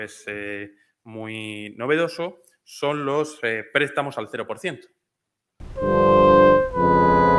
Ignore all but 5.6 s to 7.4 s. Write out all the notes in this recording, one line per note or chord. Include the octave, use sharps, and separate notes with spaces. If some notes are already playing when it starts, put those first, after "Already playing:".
G2 D3 F3 C5
F2 C#3 F3 G#3 B4